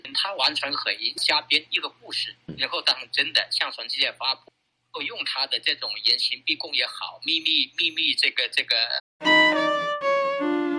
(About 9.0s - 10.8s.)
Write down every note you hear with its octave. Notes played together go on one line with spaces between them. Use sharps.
D#4 B5
D5
C#5
D4 F4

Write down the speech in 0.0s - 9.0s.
他完全可以瞎编一个故事，然后当真的向全世界发布，用他的这种严刑逼供也好，秘密秘密这个这个